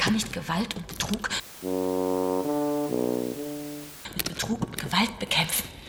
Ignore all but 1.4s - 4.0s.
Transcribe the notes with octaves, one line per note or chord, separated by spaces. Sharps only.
F#2
D3
B1
D3